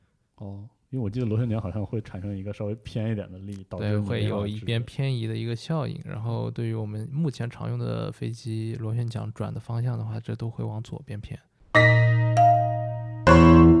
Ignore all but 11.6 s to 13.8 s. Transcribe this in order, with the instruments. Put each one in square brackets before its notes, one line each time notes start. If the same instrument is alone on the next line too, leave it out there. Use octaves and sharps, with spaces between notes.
[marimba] A#2 [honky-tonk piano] D#4 A#6 B6
[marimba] F5
[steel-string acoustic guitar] E2 [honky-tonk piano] C5 C#5 B5 [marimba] F#6